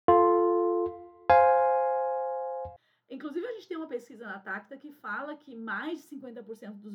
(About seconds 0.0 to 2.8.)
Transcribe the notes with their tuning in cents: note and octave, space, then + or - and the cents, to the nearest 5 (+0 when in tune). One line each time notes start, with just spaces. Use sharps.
F4 +0 A4 +0
C5 +0 F5 +0 G#5 +0